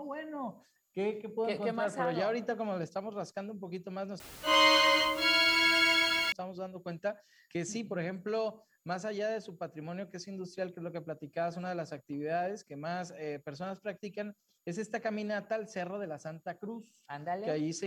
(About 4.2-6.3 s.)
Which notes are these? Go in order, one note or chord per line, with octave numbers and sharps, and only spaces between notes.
D#4 C#5 C6 F#6 C7
E4 F6 G#6 C#7